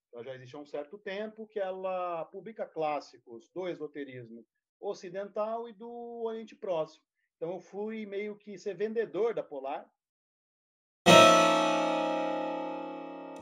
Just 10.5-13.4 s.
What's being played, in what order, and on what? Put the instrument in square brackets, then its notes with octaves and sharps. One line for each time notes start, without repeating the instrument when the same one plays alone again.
[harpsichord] F3 A#3 C#4 D#4 E5